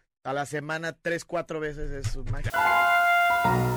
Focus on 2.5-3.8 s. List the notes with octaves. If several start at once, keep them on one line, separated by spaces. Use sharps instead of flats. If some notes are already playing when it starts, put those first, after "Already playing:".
F5 A5 B5 F#6
G#5 C6 C7
B5
B1 A#5